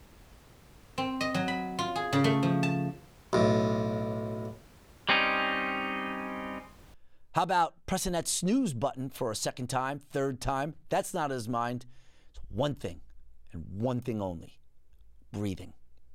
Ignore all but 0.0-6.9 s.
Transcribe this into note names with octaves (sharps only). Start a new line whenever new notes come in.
C4
D#5
F#3
B5
F4
G#4
C#3
A3
F3
A5
B1 A2
G3 C4 C#4 D#4